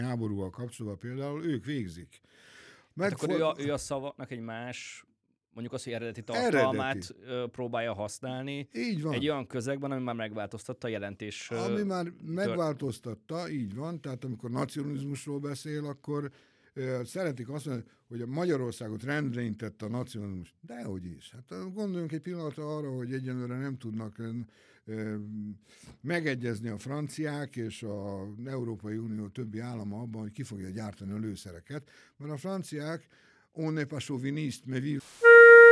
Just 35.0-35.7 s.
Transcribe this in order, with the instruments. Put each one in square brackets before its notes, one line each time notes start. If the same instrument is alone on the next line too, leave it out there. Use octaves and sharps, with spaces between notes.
[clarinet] A#4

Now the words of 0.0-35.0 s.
háborúval kapcsolatban például ők végzik. Meg hát akkor ő, a, ő a szavaknak egy más mondjuk az, hogy eredeti tartalmát eredeti. próbálja használni. Így van. Egy olyan közegben, ami már megváltoztatta a jelentés. Ami már megváltoztatta, így van. Tehát amikor nacionalizmusról beszél, akkor szeretik azt mondani, hogy a Magyarországot rendre intette a nacionalizmus. Dehogy is. Hát gondoljunk egy pillanatra arra, hogy egyenlőre nem tudnak megegyezni a franciák és a Európai Unió többi állama abban, hogy ki fogja gyártani a lőszereket, mert a franciák on n'est pas chauviniste, mais vive